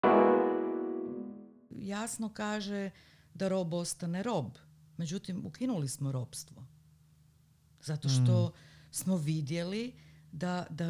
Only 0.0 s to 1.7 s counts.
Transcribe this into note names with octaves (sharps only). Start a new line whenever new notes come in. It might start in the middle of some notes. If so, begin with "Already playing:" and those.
G#3 A#3 B3 E4 F#4 D5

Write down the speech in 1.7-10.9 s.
jasno kaže da rob ostane rob. Međutim, ukinuli smo robstvo. Zato što mm. smo vidjeli da, da